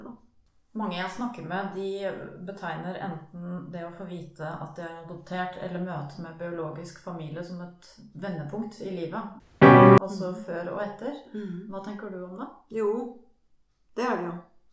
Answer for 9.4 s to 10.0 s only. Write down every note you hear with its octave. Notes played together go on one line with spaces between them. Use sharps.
B2 G3 C#4 G4